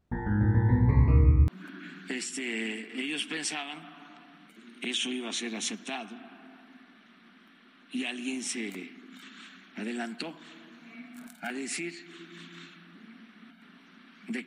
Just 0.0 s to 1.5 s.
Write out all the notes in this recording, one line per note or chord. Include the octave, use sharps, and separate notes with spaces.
A#1 A#2
G#2
A#1 A#2
A#1 A#2
B1 B2
C#2 C#3
D#2 D#3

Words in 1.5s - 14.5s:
este, ellos pensaban eso iba a ser aceptado y alguien se adelantó a decir de